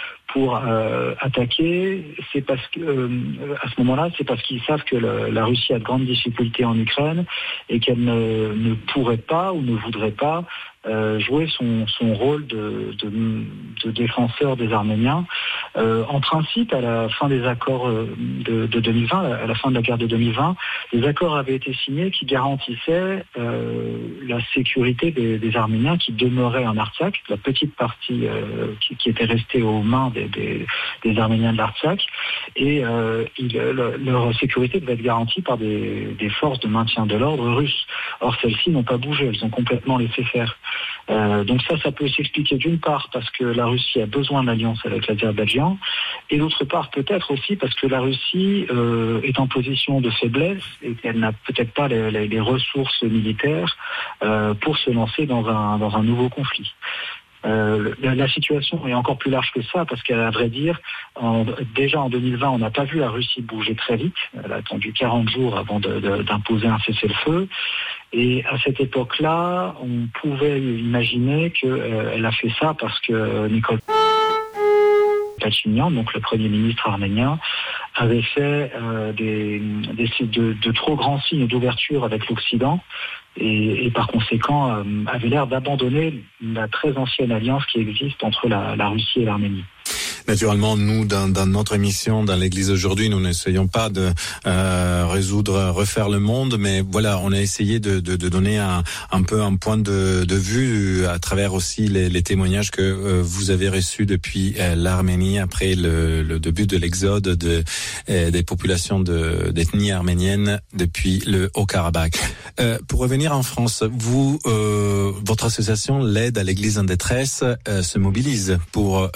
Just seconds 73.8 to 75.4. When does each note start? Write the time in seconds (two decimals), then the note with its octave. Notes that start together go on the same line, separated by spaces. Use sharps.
73.91 A4
74.56 G#4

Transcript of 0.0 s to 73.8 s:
pour euh, attaquer, c'est parce que euh, à ce moment-là, c'est parce qu'ils savent que la Russie a de grandes difficultés en Ukraine et qu'elle ne, ne, pourrait pas ou ne voudrait pas euh, jouer son, son rôle de, de, de, défenseur des Arméniens. Euh, en principe, à la fin des accords euh, de, de, 2020, à la fin de la guerre de 2020, les accords avaient été signés qui garantissaient euh, la sécurité des, des, Arméniens qui demeuraient en Artsakh, la petite partie euh, qui, qui, était restée aux mains des, des, des Arméniens de l'Artsakh, et leur sécurité devait être garantie par des forces de maintien de l'ordre russes. Or, celles-ci n'ont pas bougé, elles ont complètement laissé faire. Euh, donc ça, ça peut s'expliquer d'une part parce que la Russie a besoin d'alliance avec l'Azerbaïdjan, et d'autre part peut-être aussi parce que la Russie euh, est en position de faiblesse et qu'elle n'a peut-être pas les, ressources militaires euh, pour se lancer dans un nouveau conflit. Euh, la, situation est encore plus large que ça parce qu'à vrai dire, en, déjà en 2020, on n'a pas vu la Russie bouger très vite. Elle a attendu 40 jours avant d'imposer un cessez-le-feu. Et à cette époque-là, on pouvait imaginer qu'elle euh, a fait ça parce que Nicole